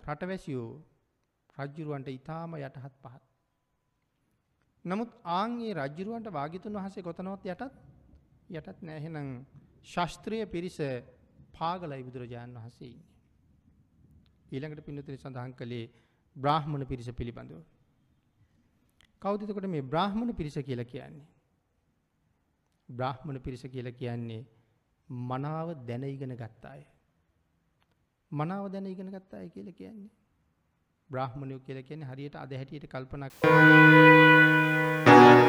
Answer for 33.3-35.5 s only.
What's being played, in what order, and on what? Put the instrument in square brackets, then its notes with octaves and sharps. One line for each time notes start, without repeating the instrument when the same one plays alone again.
[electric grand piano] D#3 [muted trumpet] B4
[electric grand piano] B2 D4 G#5 [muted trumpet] A#4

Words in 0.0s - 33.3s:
රටවැසියෝ රජ්ජුරුවන්ට ඉතාම යටහත් පහත්. නමුත් ආන්ගේ රජ්ජුරුවන්ට වාගිතුන් වහසේ කොතනොත් යටත් යටත් නෑහෙනම් ශස්ත්‍රය පිරිස පාගලයි බුදුරජාණන් වහසේ ඉන්නේ. ඊළඟට පින්නතන සඳහන් කළේ බ්‍රාහ්මණ පිරිස පිළිබඳව. කෞතිතකොට මේ බ්‍රාහ්මණ පිරිස කියලා කියන්නේ. බ්‍රාහ්මණ පිරිස කියලා කියන්නේ මනාව දැන ඉගෙන ගත්තාය. මනාව දැන ඉගෙන ගත්තාය කියලා කියන්නේ. බ්‍රාහ්මණයෝ කියලා කියන්නේ හරියට අද හැටියට කල්පනා